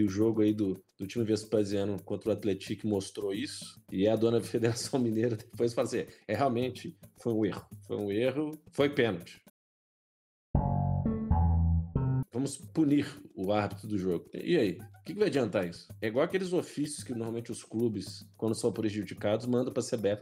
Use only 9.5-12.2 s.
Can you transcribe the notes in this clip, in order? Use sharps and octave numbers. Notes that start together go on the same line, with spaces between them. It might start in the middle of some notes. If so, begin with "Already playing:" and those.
F#1
A3
E2
C3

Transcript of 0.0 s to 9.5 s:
o jogo aí do, do time Vespasiano contra o Atlético mostrou isso, e a dona Federação Mineira depois fala assim, é realmente foi um erro, foi um erro, foi pênalti.